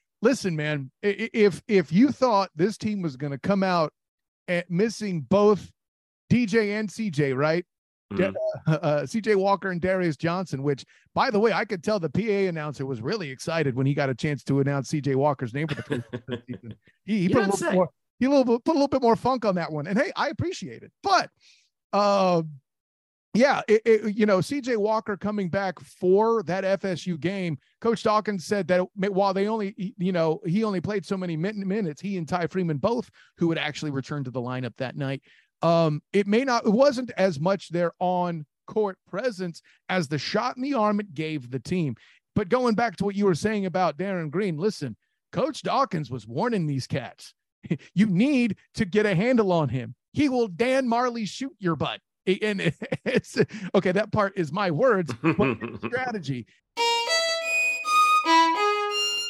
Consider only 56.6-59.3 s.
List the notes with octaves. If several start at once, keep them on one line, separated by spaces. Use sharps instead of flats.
A#4
E5
D#7
D#6
E4
G#4
F6